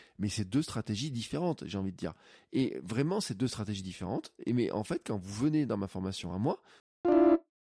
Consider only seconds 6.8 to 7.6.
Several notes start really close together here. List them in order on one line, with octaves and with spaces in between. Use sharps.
F4 D4 E4